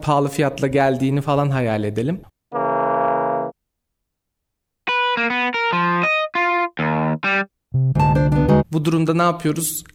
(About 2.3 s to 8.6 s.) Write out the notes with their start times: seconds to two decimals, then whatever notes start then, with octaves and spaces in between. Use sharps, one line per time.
2.52 C#3 E3 A#3
4.89 B4
5.17 A#3
5.30 B3
5.54 A#4
5.73 F3
6.03 D#5
6.35 F4
6.79 D#2
7.24 G3
7.74 C3
7.95 C2 G#2 D3 A5
8.15 D4 C5
8.32 B3 D4
8.48 D#2 D3 G#3 D#4 F#4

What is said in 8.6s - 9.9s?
Bu durumda ne yapıyoruz?